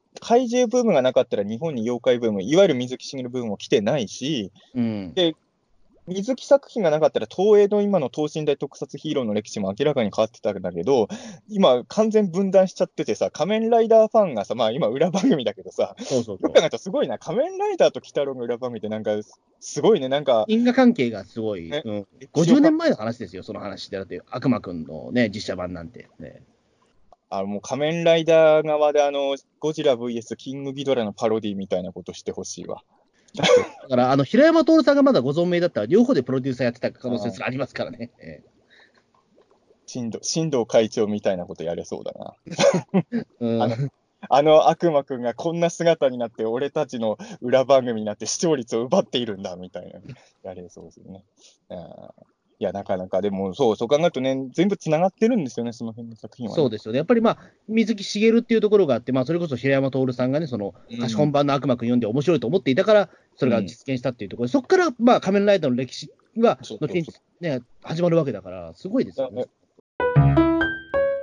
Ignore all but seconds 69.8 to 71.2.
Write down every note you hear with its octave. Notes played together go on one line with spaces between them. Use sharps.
B4
C#2
E4
G6
C#5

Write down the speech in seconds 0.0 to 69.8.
怪獣ブームがなかったら日本に妖怪ブーム、いわゆる水木しげるブームも来てないし、うん。水木作品がなかったら、東映の今の等身大特撮ヒーローの歴史も明らかに変わってたんだけど、今、完全分断しちゃっててさ、仮面ライダーファンがさ、まあ今、裏番組だけどさ、そうそうそうよく。考えたらすごいな、仮面ライダーと鬼太郎の裏番組ってなんか、すごいね、なんか、因果関係がすごい、ねうん、50年前の話ですよ、その話。だって、悪魔くんのね、実写版なんて。ね、あのもう仮面ライダー側であの、ゴジラ VS キングギドラのパロディみたいなことしてほしいわ。だから、あの、平山徹さんがまだご存命だったら、両方でプロデューサーやってた可能性すらありますからね。え新藤新藤会長みたいなことやれそうだな。え うんあのあの悪魔くんがこんな姿になって、俺たちの裏番組になって視聴率を奪っているんだみたいな、やれそうですよね。うんいや、なかなか、でも、そう、そう考えるとね、全部つながってるんですよね、その辺の作品は、ね。そうですよね。やっぱりまあ、水木しげるっていうところがあって、まあ、それこそ平山徹さんがね、その、うん貸本版の悪魔くん読んで面白いと思っていたから、それが実現したっていうところ。で、そこから、まあ、仮面ライダーの歴史は、ね、始まるわけだから、すごいですよね。